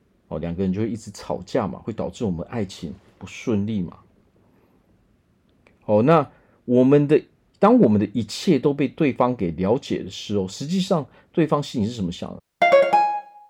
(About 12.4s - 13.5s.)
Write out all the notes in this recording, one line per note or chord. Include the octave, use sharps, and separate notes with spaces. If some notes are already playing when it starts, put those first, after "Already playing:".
F5
C#5
F5
G#5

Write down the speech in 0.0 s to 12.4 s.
哦，两个人就会一直吵架嘛，会导致我们爱情不顺利嘛。哦，那我们的当我们的一切都被对方给了解的时候，实际上对方心里是怎么想的？